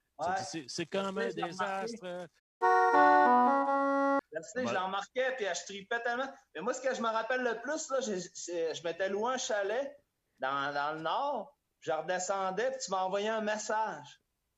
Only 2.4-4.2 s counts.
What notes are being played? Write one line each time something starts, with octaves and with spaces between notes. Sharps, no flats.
F#4 A#4
D4 F#4
B3
C#4
C#4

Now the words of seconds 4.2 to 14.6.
Je l'en remarquais, puis je tripais tellement. Mais moi, ce que je me rappelle le plus, là, je m'étais loué un chalet dans, dans le nord, puis je redescendais, puis tu m'as envoyé un message.